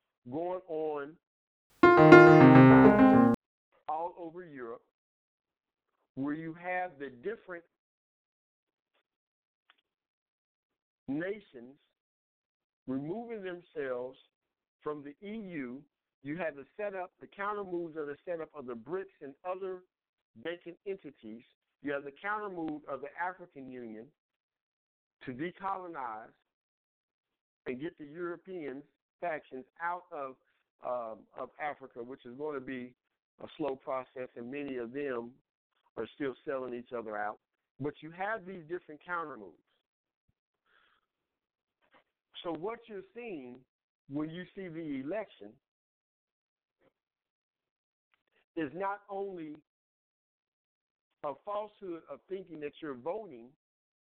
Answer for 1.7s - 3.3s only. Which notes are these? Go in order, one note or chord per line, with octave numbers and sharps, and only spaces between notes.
F4
D#3
F4
D#3
C3
C3
C2
G#3
C4
A#2